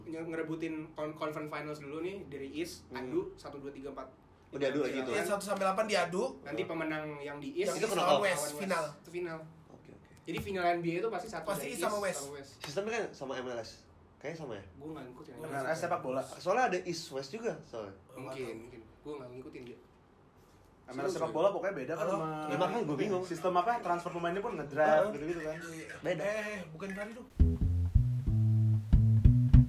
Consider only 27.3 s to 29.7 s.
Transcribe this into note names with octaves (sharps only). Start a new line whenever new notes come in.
E2
F2
B2
A2
A2
B2
B2